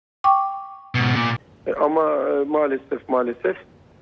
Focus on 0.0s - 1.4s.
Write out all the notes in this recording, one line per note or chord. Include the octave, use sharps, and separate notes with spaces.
G5 C#6 D6
G#2 B2
A#2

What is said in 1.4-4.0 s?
E, ama e, maalesef maalesef